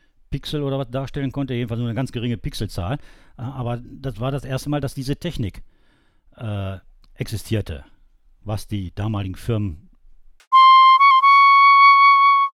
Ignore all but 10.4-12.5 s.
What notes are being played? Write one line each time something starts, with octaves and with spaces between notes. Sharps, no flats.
C6
C#6
C6
C#6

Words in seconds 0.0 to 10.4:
Pixel oder was darstellen konnte, jedenfalls nur eine ganz geringe Pixelzahl. Äh, aber das war das erste Mal, dass diese Technik äh, existierte, was die damaligen Firmen